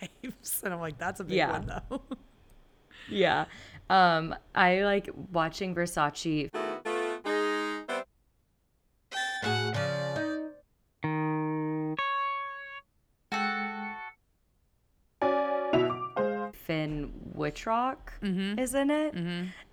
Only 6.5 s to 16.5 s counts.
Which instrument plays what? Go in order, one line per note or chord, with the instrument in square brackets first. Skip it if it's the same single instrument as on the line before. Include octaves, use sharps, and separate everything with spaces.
[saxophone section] D#3 A3 B3 E4 F#4 G#4
A3 B3 F4
G#3 D#4 G#4
G3 B3 C4 C5 E5
[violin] G5 A6
[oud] A2 F#4 G#4 [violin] F#5
[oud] C#3 F3 [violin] D5
[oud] D#4
[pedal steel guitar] D#3
C#5
[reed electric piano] G#3 G5 [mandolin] F#4 A4 F#5
[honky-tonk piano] C#4 F#4 D5 G#5
B2 E4 F#4 E5 F7
D6
G#3 C5 F5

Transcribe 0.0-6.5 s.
types," and I'm like, "That's a big Yeah. one, though." Yeah. Um, I like watching Versace.